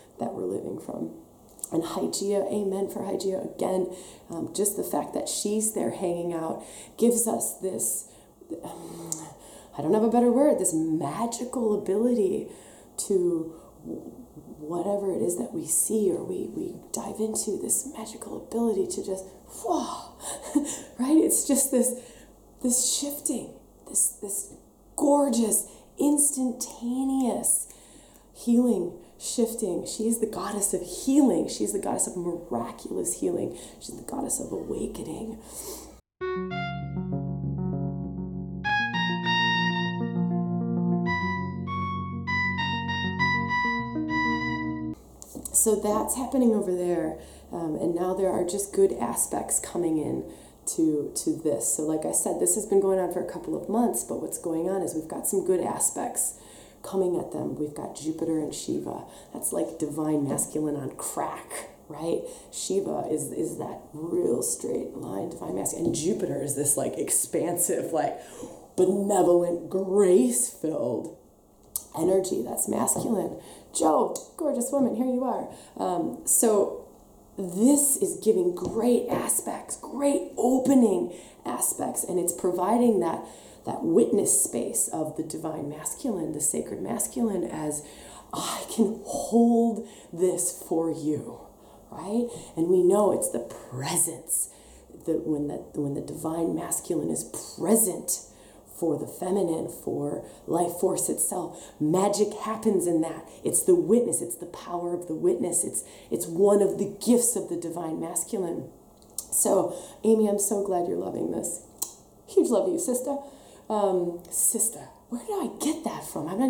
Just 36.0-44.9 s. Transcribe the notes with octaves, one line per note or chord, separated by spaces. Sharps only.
C#2 F#4
F#3
C#3 F5
C#2
C#2
F#3
C#3
C#2
C#2
F#3
C#3
C#2
C#2
F#3
C#3
C#2
A#2 G#5
A#3
F3 A#5
F4
A#2 A#5
A#3
F3
F4
A#2
A#3
F3
F4
A#2
A#3
F3
F4
F#2 B5
F#3
C#3
A#3
F#2 C#6
F#3
C#3
A#3
F#2 B5
F#3
C#3 A#5
A#3
F#2 A#5
F#3
C#3 B5
A#3
C#2 B5
A#3
B2
D#4
C#2 B5
A#3
B2
D#4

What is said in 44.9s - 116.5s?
so that's happening over there um, and now there are just good aspects coming in to to this. So like I said, this has been going on for a couple of months, but what's going on is we've got some good aspects coming at them. We've got Jupiter and Shiva. That's like divine masculine on crack, right? Shiva is is that real straight line divine masculine, and Jupiter is this like expansive, like benevolent, grace filled energy that's masculine. Joe, gorgeous woman, here you are. Um, so this is giving great aspects, great opening aspects, and it's providing that that witness space of the divine masculine, the sacred masculine, as I can hold this for you, right? And we know it's the presence that when the when the divine masculine is present for the feminine, for life force itself. Magic happens in that. It's the witness, it's the power of the witness. It's it's one of the gifts of the divine masculine. So, Amy, I'm so glad you're loving this. Huge love to you, sister. Um, sister. Where did I get that from? I'm not